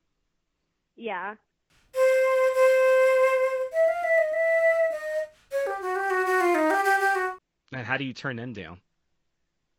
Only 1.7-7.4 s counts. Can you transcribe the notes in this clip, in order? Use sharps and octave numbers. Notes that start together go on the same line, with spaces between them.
C5
C5
E5
F5
E5
D#5
E5
D#5
C#5
G4
F#4
G4
F#4
F#4
F4
D#4
G4
G4
G4
F#4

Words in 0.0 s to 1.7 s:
Yeah.